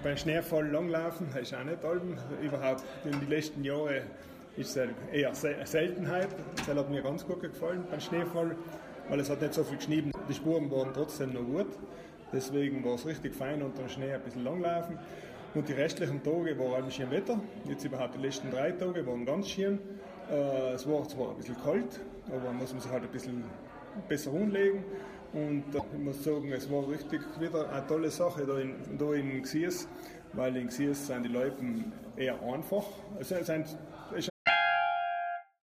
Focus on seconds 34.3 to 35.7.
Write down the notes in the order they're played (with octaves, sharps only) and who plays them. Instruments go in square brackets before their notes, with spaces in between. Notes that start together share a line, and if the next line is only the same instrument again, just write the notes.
[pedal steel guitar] F5 G5 G#5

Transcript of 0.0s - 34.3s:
beim Schneefall langlaufen, ist auch nicht toll. Überhaupt in den letzten Jahren ist es eher Seltenheit. Das hat mir ganz gut gefallen beim Schneefall, weil es hat nicht so viel geschnieben. Die Spuren waren trotzdem noch gut. Deswegen war es richtig fein unter dem Schnee ein bisschen langlaufen. Und die restlichen Tage war ein schön Wetter. Jetzt überhaupt die letzten drei Tage waren ganz schön. Äh, es war zwar ein bisschen kalt, aber muss man sich halt ein bisschen besser umlegen. Und äh, ich muss sagen, es war richtig wieder eine tolle Sache da in, da in Xies, weil in Xies sind die Leute eher einfach. Es sind, ist